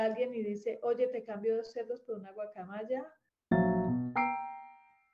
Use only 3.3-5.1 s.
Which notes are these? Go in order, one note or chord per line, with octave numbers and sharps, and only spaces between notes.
A#1 F#3 E5 F5 A6
B2
G5 A#5 E6 C7 D7